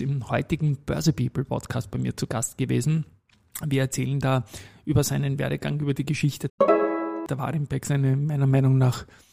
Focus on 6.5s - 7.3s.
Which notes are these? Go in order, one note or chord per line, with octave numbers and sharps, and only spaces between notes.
C#5
E4 G#4 E5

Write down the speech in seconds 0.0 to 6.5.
im heutigen Börse People Podcast bei mir zu Gast gewesen. Wir erzählen da über seinen Werdegang, über die Geschichte